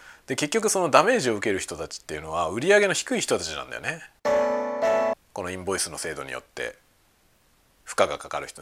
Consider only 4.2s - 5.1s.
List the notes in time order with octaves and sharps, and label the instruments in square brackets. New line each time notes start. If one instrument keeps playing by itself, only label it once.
[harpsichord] B2 A3 C#4 [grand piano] D5
[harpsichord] B2 A3 C#4 [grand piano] E5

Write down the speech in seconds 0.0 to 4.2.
で結局そのダメージを受ける人たちっていうのは売り上げの低い人たちなんだよね。